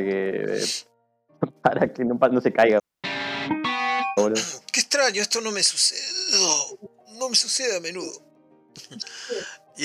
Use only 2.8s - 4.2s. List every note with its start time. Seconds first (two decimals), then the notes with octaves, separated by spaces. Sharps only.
3.05 C#3 G3
3.51 D#4
3.65 B3 G5 C#6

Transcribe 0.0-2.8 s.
que para que no, se caiga,